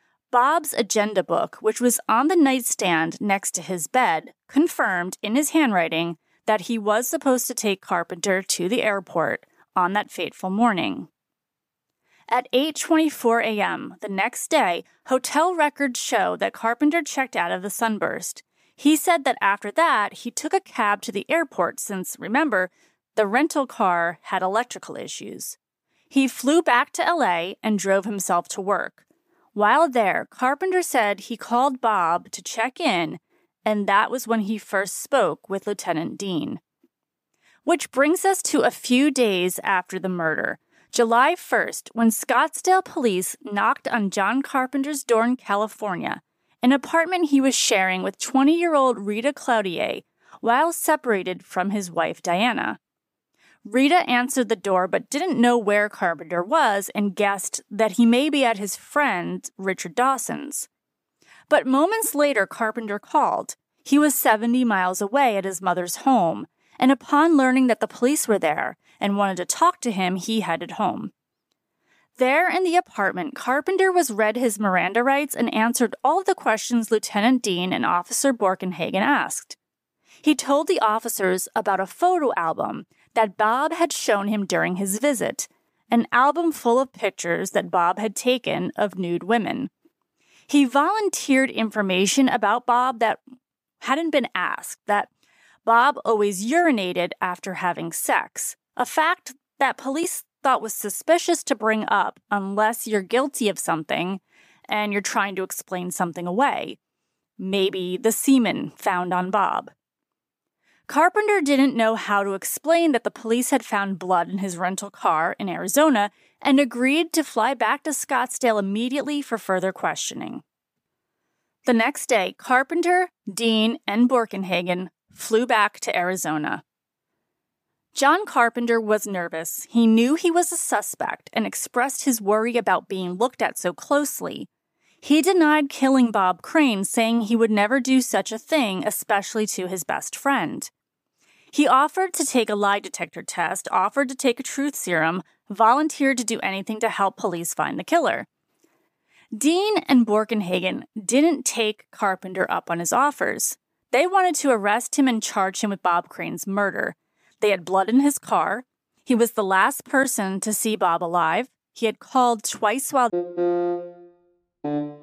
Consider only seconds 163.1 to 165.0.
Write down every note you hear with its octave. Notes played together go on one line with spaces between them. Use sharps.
F3
F3
D3